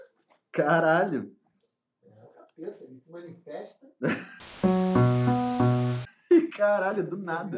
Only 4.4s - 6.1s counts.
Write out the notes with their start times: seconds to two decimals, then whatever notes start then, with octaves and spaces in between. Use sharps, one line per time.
4.64 F#3
4.95 B2
5.27 B3
5.60 B2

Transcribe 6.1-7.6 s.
Caralho, do nada.